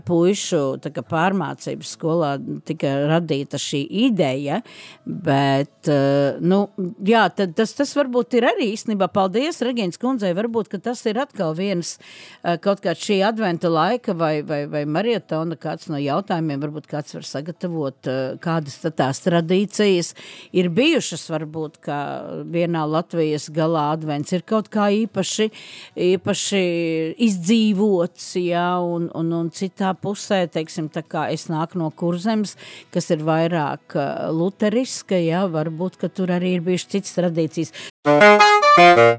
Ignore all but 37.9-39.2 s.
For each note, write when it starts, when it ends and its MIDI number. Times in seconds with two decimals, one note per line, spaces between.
38.05 38.16 50
38.20 38.34 56
38.40 38.54 68
38.62 38.75 74
38.77 38.90 53
38.96 39.10 46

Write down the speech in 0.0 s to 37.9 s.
puišu kā pārmācības skolā tika radīta šī ideja, bet, uh, nu, jā, tad tas, tas varbūt ir arī īstenībā, paldies Regīnas kundzei, varbūt, ka tas ir atkal viens uh, kaut kāds šī adventa laika vai, vai, vai marietona kāds no jautājumiem, varbūt kāds var sagatavot, kādas tās tradīcijas ir bijušas, varbūt, ka vienā Latvijas galā advents ir kaut kā īpaši, īpaši izdzīvots, jā, un, un, un citā pusē, teiksim, tā kā es nāku no kurzemes, kas ir vairāk uh, luteriska, jā, varbūt, ka tur arī ir bijušas citas tradīcijas.